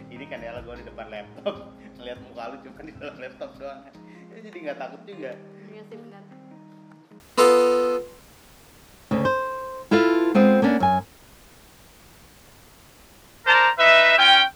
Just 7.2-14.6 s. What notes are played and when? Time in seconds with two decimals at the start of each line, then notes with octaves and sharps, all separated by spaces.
7.38 B3 F4 A4 D#5 F5
9.11 D2 C#3
9.25 C5
9.91 E4 F4 A4 B4 E5 F5
10.35 G#3 B3 C4 F4
10.62 A#3 B3 C#4 D4
10.80 F#2 G#5
13.46 A#4 C5 D5 A5 A#5
13.78 D#4 B4 E5
14.18 C#4 F4 G5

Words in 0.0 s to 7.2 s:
Ini kan ya gue di depan laptop, ngeliat muka lu cuma di dalam laptop doang. Ya, jadi nggak takut juga. iya sih benar